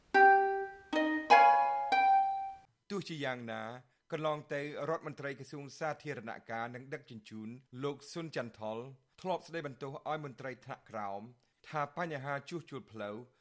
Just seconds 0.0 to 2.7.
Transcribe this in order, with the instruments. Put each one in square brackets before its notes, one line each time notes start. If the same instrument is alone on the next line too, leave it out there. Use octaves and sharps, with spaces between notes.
[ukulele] G4
D#4 D#5
C#5 F5 G#5 B5
G5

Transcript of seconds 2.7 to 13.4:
ទោះជាយ៉ាងណាកន្លងទៅរដ្ឋមន្ត្រីក្រសួងសាធារណការនិងដឹកជញ្ជូនលោកស៊ុនចន្ទថលធ្លាប់ស្ដីបន្ទោសឲ្យមន្ត្រីថ្នាក់ក្រោមថាបញ្ហាជួសជុលផ្លូវ